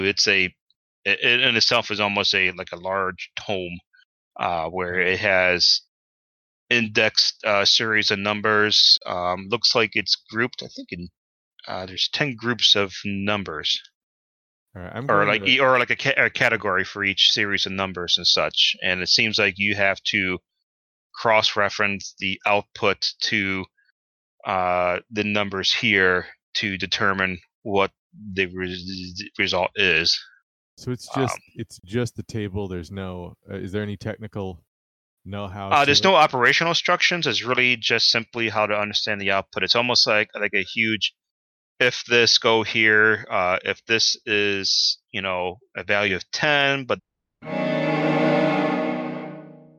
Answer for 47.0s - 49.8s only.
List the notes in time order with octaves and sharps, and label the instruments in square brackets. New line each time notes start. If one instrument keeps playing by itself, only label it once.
[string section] D#3 F#3 A3 B3 C#4 D4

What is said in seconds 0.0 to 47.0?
It's a it, in itself is almost a like a large tome uh, where it has indexed uh, series of numbers. Um, looks like it's grouped. I think in uh, there's ten groups of numbers, right. Or like to- or like a, ca- a category for each series of numbers and such. And it seems like you have to cross-reference the output to uh, the numbers here to determine what the res- result is. so it's just um, it's just the table. There's no. Uh, is there any technical know-how? Uh, there's it? no operational instructions. It's really just simply how to understand the output. It's almost like like a huge if this go here, uh, if this is you know a value of ten, but